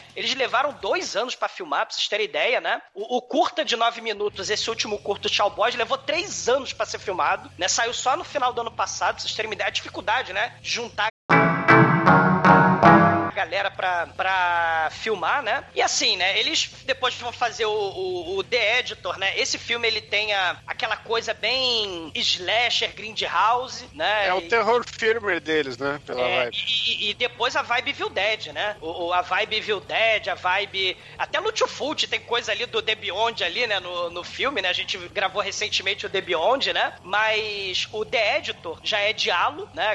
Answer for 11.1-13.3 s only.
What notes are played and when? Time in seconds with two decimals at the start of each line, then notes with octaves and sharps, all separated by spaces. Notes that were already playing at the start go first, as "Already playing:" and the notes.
11.30 C3 E3 A3 C#4 E4
11.68 C3 E3 A3 C#4 E4
12.06 F#2 D#3 F#3
12.45 F#2 D#3 F#3
12.83 G2 E3 G#3